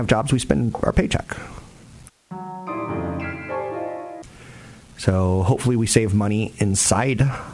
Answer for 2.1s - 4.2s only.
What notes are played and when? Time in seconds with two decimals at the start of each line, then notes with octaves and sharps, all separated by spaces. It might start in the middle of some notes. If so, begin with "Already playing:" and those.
2.31 F#3
2.67 D#1 E4 D5 C6 D#6 D7
2.86 F2 A2 C#3 D#4
3.20 F6 G#6 B6 C7 D7 E7
3.48 G4 C5 D5 G#5 A5 C#6
3.71 E4 F4 D#5